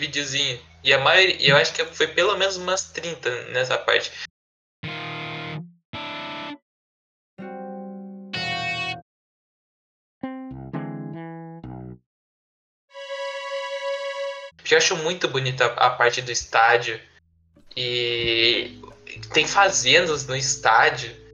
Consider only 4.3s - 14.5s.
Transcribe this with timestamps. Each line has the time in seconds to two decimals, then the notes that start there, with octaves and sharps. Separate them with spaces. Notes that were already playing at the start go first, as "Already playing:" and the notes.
4.84 D#3 F4
5.94 D4 E4
7.38 G3 C4 F#4
8.34 E1 A#2 F#4 F5
8.51 G6
10.23 C4
10.51 C2
10.73 D3 E3 G#3 C4
11.13 E3
11.63 B1
12.88 C#5 B5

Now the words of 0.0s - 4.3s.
videozinho. E a maioria, eu acho que foi pelo menos umas 30 nessa parte.